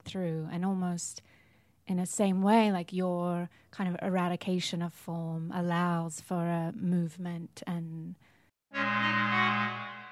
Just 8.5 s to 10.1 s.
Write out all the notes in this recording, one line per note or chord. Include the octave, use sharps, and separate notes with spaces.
A#2 G#3 C#4 C#5
D#4 D#5
F#4 F#5